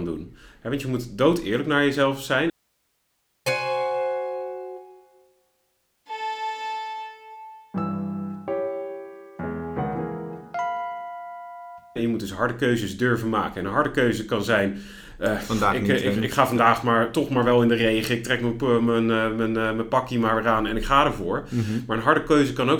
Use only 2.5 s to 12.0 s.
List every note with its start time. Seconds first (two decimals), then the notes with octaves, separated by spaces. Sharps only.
3.46 F#4 C5 G#5
6.08 A4 A5
7.74 G2 E3 E6
8.48 E4 G4 C#5
9.39 E2 G#3
9.76 C#2 D#3 F#5
9.95 E3 A#3 G#4
10.54 F5 B5